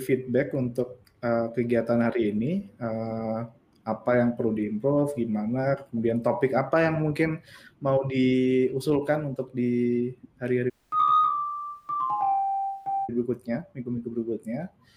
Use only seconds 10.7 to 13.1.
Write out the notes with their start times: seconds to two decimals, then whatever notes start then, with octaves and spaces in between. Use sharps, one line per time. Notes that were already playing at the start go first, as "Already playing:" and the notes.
10.92 D#6
10.99 D6
11.08 D#6
11.24 D6
11.89 D6
12.00 C6
12.10 G#5
12.21 G5
12.86 G5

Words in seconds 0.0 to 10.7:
feedback untuk uh, kegiatan hari ini, uh, apa yang perlu diimprove, gimana, kemudian topik apa yang mungkin mau diusulkan untuk di hari-hari